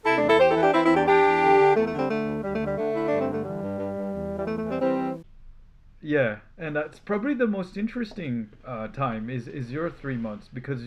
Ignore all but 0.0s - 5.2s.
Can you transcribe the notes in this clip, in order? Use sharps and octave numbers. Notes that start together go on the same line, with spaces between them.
C3 E4 A4
A3 D4
E2
E4 A4
E2 G4 C5
E4 A4
E3
D4 G4
E3 C4 E4
C4 E4
E2
D4 G4
E2 D4 G4
E2
D3
D3
E2 A3
A3
D3
G3 C4
D3 A3
D2
D2 G3
A3
D3
G3
D3 A3
D3 E4
G2 D4
C4
D3 A3
E3 G3
G2
G2
G2
E2
E3
G3
E2 A3
A3
E3
G3 C4
E3 G3 C4
E3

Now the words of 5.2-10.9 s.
Yeah, and that's probably the most interesting uh, time is is your three months because